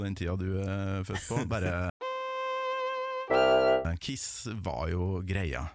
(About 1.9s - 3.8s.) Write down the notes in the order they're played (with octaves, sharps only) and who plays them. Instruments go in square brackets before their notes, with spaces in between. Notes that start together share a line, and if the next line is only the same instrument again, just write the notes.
[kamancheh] C5
[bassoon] C2 [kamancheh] G4 F6 [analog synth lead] E5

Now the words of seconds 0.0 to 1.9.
den tida du er født på, bare